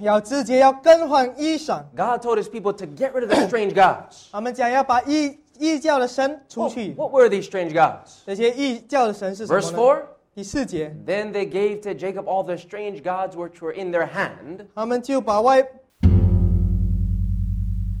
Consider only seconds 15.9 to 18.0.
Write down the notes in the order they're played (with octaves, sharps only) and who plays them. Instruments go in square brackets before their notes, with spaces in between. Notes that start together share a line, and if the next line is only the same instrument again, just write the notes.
[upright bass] G1 F2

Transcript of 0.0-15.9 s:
要自洁，要更换衣裳。God told his people to get rid of the strange gods. 他们讲要把异异教的神除 What, 去。what were these strange gods? 这些异教的神是什么 Verse 呢？4 第四节， Then they gave to Jacob all the strange gods which were in their hand, 他们就把外